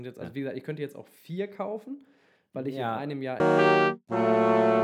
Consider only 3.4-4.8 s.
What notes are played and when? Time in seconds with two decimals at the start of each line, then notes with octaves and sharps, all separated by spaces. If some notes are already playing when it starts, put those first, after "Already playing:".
Already playing: D#3 F#3 A#3
3.57 G4
4.11 A#2 F#3 A3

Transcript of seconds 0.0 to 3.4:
jetzt, also wie gesagt, ich könnte jetzt auch vier kaufen, weil ich Ja. in einem Jahr